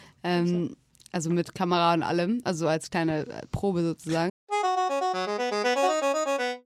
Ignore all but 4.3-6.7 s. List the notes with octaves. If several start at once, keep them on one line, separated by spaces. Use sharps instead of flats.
G#4
F#4
F#4
C#4
F#4
F#3
G#3
B3
G#3
B3
C#4
F#4
D#4
C#4
D#4
C#4
B3